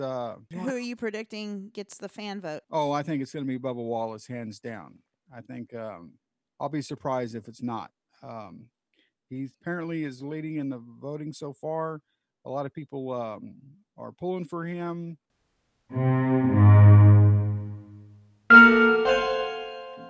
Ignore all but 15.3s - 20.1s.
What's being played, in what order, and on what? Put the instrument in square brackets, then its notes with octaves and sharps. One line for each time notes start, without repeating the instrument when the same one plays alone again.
[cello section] C3
G#2
[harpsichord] A#3 F#4 F5 [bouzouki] A4 A#5 [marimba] F6
[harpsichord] C5 F5 G#5 [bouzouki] F#5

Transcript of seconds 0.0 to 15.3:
Uh, Who are you predicting gets the fan vote? oh, I think it's going to be Bubba Wallace, hands down. I think um, I'll be surprised if it's not. Um, he apparently is leading in the voting so far. A lot of people um, are pulling for him.